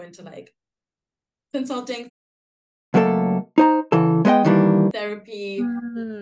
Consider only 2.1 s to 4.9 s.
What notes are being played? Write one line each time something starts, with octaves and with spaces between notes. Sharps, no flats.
C#2 F#3 A3 A#3 A4
D#4 C5 A#5
C#3 E3 A4
G#3 B3 B4 D#5 G5
D#3 E3 G3 A#3 D4